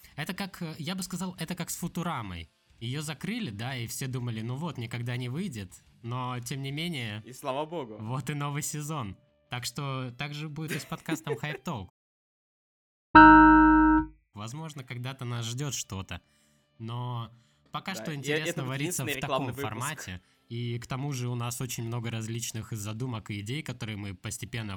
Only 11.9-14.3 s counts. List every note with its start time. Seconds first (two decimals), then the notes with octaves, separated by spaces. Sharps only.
13.15 G#1 D#4 A#5 E6 F#6 G6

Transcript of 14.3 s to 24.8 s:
Возможно, когда-то нас ждет что-то. Но пока Да, что интересно вариться в таком выпуск. формате. И к тому же у нас очень много различных задумок и идей, которые мы постепенно